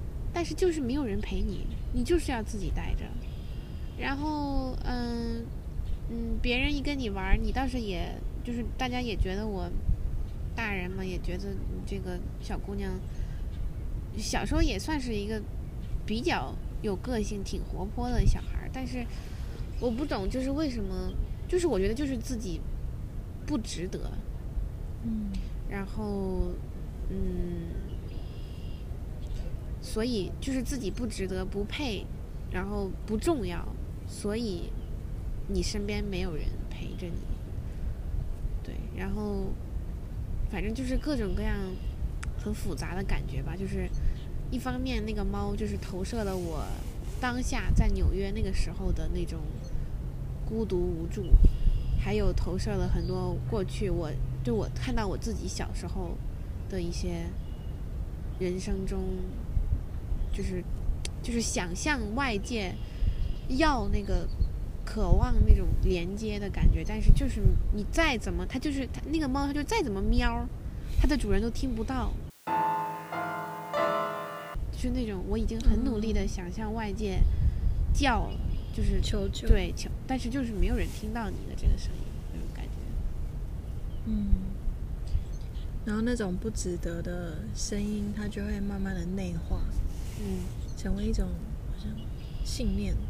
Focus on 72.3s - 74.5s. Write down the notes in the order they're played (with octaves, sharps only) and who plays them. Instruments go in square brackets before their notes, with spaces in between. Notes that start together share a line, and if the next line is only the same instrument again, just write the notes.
[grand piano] G#1 G#2 E3 G#3 A5
G#1 G#2 E3 G#3 F5
D5
G#1 G#2 E3 G#3 E5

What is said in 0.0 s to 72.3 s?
但是就是没有人陪你，你就是要自己待着，然后嗯嗯，别人一跟你玩，你倒是也就是大家也觉得我。大人嘛，也觉得这个小姑娘小时候也算是一个比较有个性、挺活泼的小孩儿。但是我不懂，就是为什么？就是我觉得就是自己不值得。嗯。然后，嗯，所以就是自己不值得、不配，然后不重要，所以你身边没有人陪着你。对，然后。反正就是各种各样很复杂的感觉吧，就是一方面那个猫就是投射了我当下在纽约那个时候的那种孤独无助，还有投射了很多过去我就我看到我自己小时候的一些人生中，就是就是想象外界要那个。渴望那种连接的感觉，但是就是你再怎么，它就是它那个猫，它就再怎么喵，它的主人都听不到，